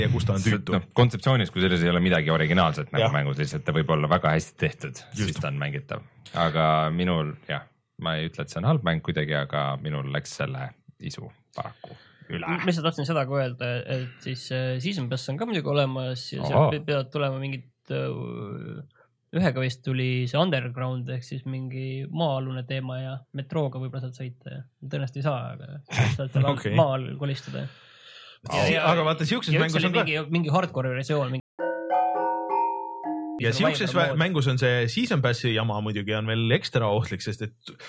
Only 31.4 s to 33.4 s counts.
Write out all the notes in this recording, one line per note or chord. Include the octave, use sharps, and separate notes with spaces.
E4 C5 C#5 E5
C#5 F#5 G#5 A5 D#6
E4 G#4 C5 G#5 A#5
G4 A5 A#5
D#4 F5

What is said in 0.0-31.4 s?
ja kus ta on tüütu noh, kontseptsioonis, kui selles ei ole midagi originaalset nagu mängus, lihtsalt ta võib olla väga hästi tehtud, siis ta on mängitav. aga minul jah, ma ei ütle, et see on halb mäng kuidagi, aga minul läks selle isu paraku üle ma. lihtsalt tahtsin seda ka öelda, et siis äh, season pass on ka muidugi olemas ja sealt pe- peavad tulema mingid äh, ühega vist tuli see underground ehk siis mingi maa-alune teema ja metrooga võib-olla saad sõita ja tõenäoliselt ei saa, aga saad seal okay. maa all kolistada. aga vaata siukses mängus on ka mingi, mingi hardcore versioon.